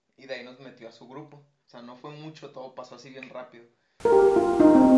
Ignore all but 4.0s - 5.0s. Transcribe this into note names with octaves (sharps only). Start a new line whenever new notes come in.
A#4
G4
F4
D#4
C4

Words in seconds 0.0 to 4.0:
y de ahí nos metió a su grupo. O sea, no fue mucho, todo pasó así bien rápido.